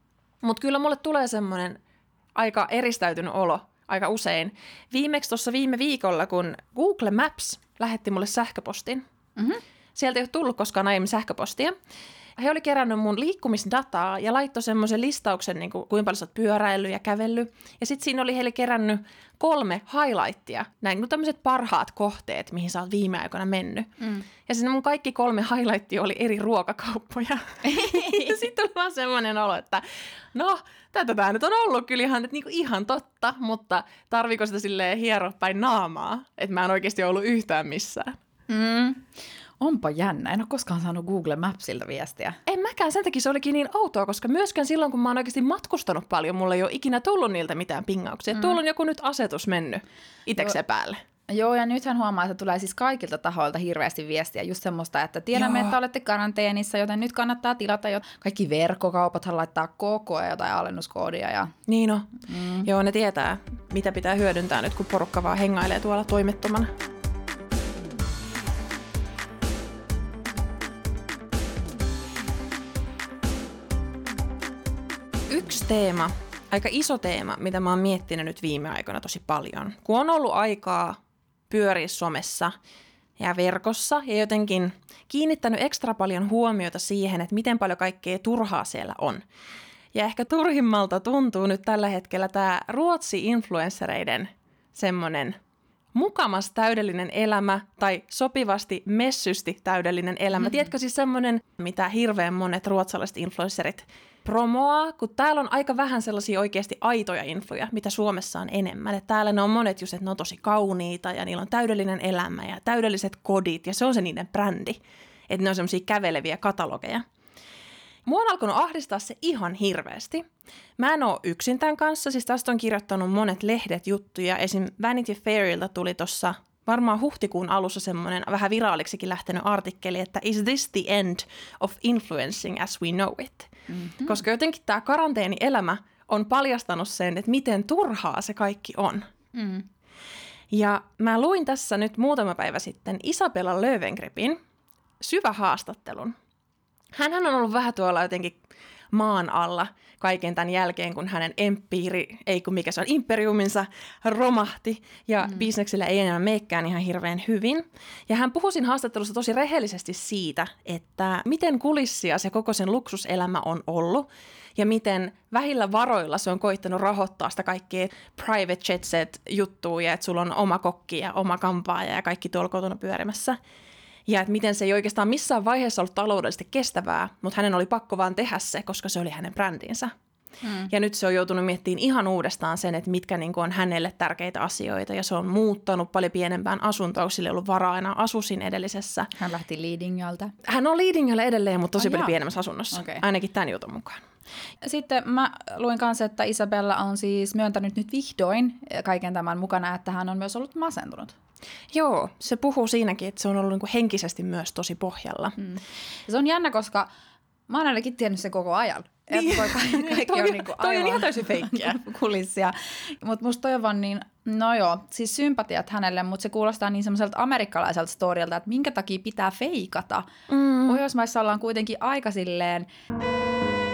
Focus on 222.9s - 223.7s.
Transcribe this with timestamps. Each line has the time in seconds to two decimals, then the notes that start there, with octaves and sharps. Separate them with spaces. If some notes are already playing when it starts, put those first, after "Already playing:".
Already playing: G#1 G#2 A#3
223.01 A#3 B4
223.21 A#3
223.42 G#2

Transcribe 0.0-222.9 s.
Mutta kyllä mulle tulee semmoinen aika eristäytynyt olo aika usein. Viimeksi tuossa viime viikolla, kun Google Maps lähetti mulle sähköpostin. Mm-hmm. Sieltä ei ole tullut koskaan aiemmin sähköpostia he oli kerännyt mun liikkumisdataa ja laittoi semmoisen listauksen, niin kuin, kuinka paljon sä oot pyöräillyt ja kävellyt. Ja sitten siinä oli heille kerännyt kolme highlightia, näin kuin tämmöiset parhaat kohteet, mihin sä oot viime aikoina mennyt. Mm. Ja sinne mun kaikki kolme highlightia oli eri ruokakauppoja. ja sitten tuli vaan semmoinen olo, että no, tätä tämä nyt on ollut kyllä ihan, että niinku ihan totta, mutta tarviko sitä silleen hieroa päin naamaa, että mä en oikeasti ollut yhtään missään. Mm. Onpa jännä. En ole koskaan saanut Google Mapsilta viestiä. En mäkään, sen takia se olikin niin outoa, koska myöskään silloin, kun mä oon oikeasti matkustanut paljon, mulla ei ole ikinä tullut niiltä mitään pingauksia. Mm. Tuolla on joku nyt asetus mennyt itsekseen päälle. Joo, ja nythän huomaa, että tulee siis kaikilta tahoilta hirveästi viestiä just semmoista, että tiedämme, Joo. että olette karanteenissa, joten nyt kannattaa tilata jo. Kaikki verkkokaupathan laittaa koko ajan jotain alennuskoodia. Ja... Niin no. Mm. Joo, ne tietää, mitä pitää hyödyntää nyt, kun porukka vaan hengailee tuolla toimettomana. Yksi teema, aika iso teema, mitä mä oon miettinyt nyt viime aikoina tosi paljon. Kun on ollut aikaa pyöriä somessa ja verkossa ja jotenkin kiinnittänyt ekstra paljon huomiota siihen, että miten paljon kaikkea turhaa siellä on. Ja ehkä turhimmalta tuntuu nyt tällä hetkellä tämä Ruotsi-influenssereiden semmoinen mukamas täydellinen elämä tai sopivasti messysti täydellinen elämä. Mm-hmm. Tiedätkö siis semmoinen, mitä hirveän monet ruotsalaiset influencerit promoaa, kun täällä on aika vähän sellaisia oikeasti aitoja infoja, mitä Suomessa on enemmän. Et täällä ne on monet just, että ne on tosi kauniita ja niillä on täydellinen elämä ja täydelliset kodit ja se on se niiden brändi. Että ne on semmoisia käveleviä katalogeja. Mua on alkanut ahdistaa se ihan hirveästi. Mä en oo yksin tämän kanssa, siis tästä on kirjoittanut monet lehdet juttuja. Esim. Vanity Fairilta tuli tuossa varmaan huhtikuun alussa semmoinen vähän viraaliksikin lähtenyt artikkeli, että is this the end of influencing as we know it? Mm-hmm. Koska jotenkin tämä karanteenielämä on paljastanut sen, että miten turhaa se kaikki on. Mm. Ja mä luin tässä nyt muutama päivä sitten Isabella Löwengripin syvä haastattelun. Hänhän on ollut vähän tuolla jotenkin maan alla kaiken tämän jälkeen, kun hänen empiiri, ei kun mikä se on, imperiuminsa romahti ja mm. bisneksellä ei enää meikään ihan hirveän hyvin. Ja hän puhui siinä haastattelussa tosi rehellisesti siitä, että miten kulissia se koko sen luksuselämä on ollut ja miten vähillä varoilla se on koittanut rahoittaa sitä kaikkea private jet set juttua ja että sulla on oma kokki ja oma kampaaja ja kaikki tuolla kotona pyörimässä ja että miten se ei oikeastaan missään vaiheessa ollut taloudellisesti kestävää, mutta hänen oli pakko vaan tehdä se, koska se oli hänen brändinsä. Mm. Ja nyt se on joutunut miettimään ihan uudestaan sen, että mitkä niin on hänelle tärkeitä asioita. Ja se on muuttanut paljon pienempään asuntoon, sillä ei ollut varaa enää asusin edellisessä. Hän lähti Leadingöltä. Hän on Leadingöllä edelleen, mutta tosi oh, paljon jaa. pienemmässä asunnossa. Okay. Ainakin tämän jutun mukaan. Sitten mä luin kanssa, että Isabella on siis myöntänyt nyt vihdoin kaiken tämän mukana, että hän on myös ollut masentunut. Joo, se puhuu siinäkin, että se on ollut niin kuin henkisesti myös tosi pohjalla. Mm. Ja se on jännä, koska mä oon ainakin tiennyt sen koko ajan. Niin. Että kaikki, kaikki toi, on niin kuin toi on ihan täysin feikkiä. kulissia. Mutta musta toi on vaan niin, no joo, siis sympatiat hänelle, mutta se kuulostaa niin semmoiselta amerikkalaiselta storilta, että minkä takia pitää feikata. Mm. Pohjoismaissa ollaan kuitenkin aika silleen,